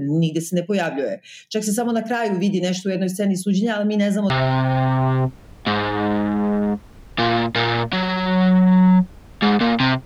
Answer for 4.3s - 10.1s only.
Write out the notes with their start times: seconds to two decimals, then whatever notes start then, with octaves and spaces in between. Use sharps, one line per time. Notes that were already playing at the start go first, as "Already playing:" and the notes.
Already playing: C3
5.67 G#2
7.18 A#2
7.56 A#2
7.93 F#3
9.42 G#2
9.60 A#2
9.80 C3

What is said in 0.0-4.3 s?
nigde se ne pojavljuje. Čak se samo na kraju vidi nešto u jednoj sceni suđenja, ali mi ne znamo